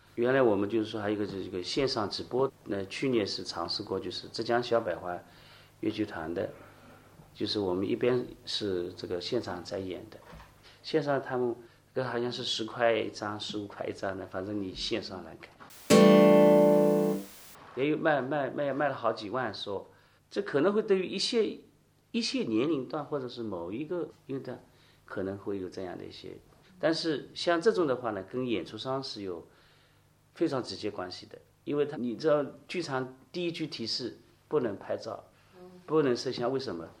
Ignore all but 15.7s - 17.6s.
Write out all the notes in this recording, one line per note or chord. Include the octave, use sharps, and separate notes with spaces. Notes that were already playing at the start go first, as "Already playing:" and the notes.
E3 G3 A3 D4 F4